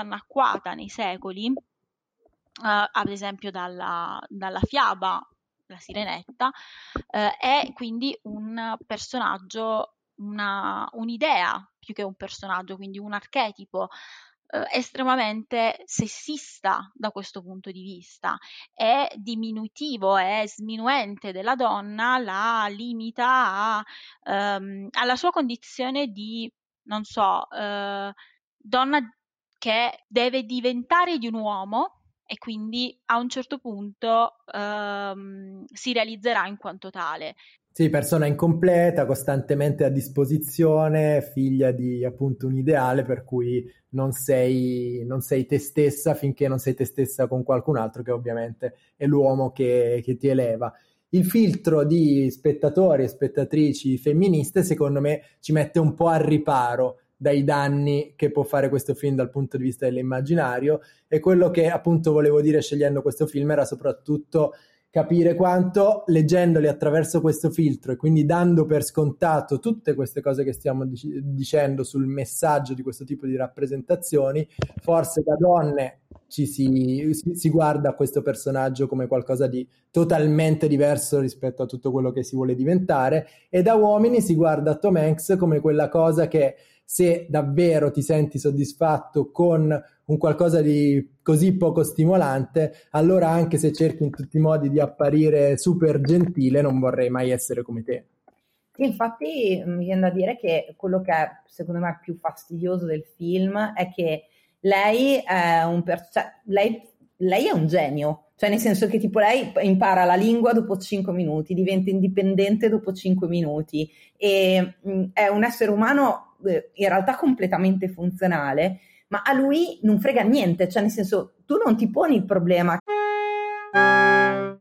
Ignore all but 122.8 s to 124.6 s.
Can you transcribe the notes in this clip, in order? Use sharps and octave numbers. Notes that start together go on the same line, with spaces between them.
G#4
C3 G3 G#5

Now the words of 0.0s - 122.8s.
anacquata nei secoli, uh, ad esempio dalla, dalla fiaba La Sirenetta, uh, è quindi un personaggio, una, un'idea più che un personaggio, quindi un archetipo eh, estremamente sessista da questo punto di vista, è diminutivo, è sminuente della donna, la limita a, ehm, alla sua condizione di, non so, eh, donna che deve diventare di un uomo e quindi a un certo punto ehm, si realizzerà in quanto tale. Sì, persona incompleta, costantemente a disposizione, figlia di appunto un ideale per cui non sei, non sei te stessa finché non sei te stessa con qualcun altro che ovviamente è l'uomo che, che ti eleva. Il filtro di spettatori e spettatrici femministe secondo me ci mette un po' al riparo dai danni che può fare questo film dal punto di vista dell'immaginario. E quello che appunto volevo dire scegliendo questo film era soprattutto capire quanto leggendoli attraverso questo filtro e quindi dando per scontato tutte queste cose che stiamo dic- dicendo sul messaggio di questo tipo di rappresentazioni, forse da donne ci si, si, guarda a questo personaggio come qualcosa di totalmente diverso rispetto a tutto quello che si vuole diventare e da uomini si guarda a Tom Hanks come quella cosa che se davvero ti senti soddisfatto con un qualcosa di così poco stimolante, allora anche se cerchi in tutti i modi di apparire super gentile, non vorrei mai essere come te. Infatti mi viene da dire che quello che è secondo me più fastidioso del film è che lei è un, per- cioè, lei, lei è un genio, cioè nel senso che tipo lei impara la lingua dopo 5 minuti, diventa indipendente dopo 5 minuti e mh, è un essere umano eh, in realtà completamente funzionale ma a lui non frega niente, cioè nel senso tu non ti poni il problema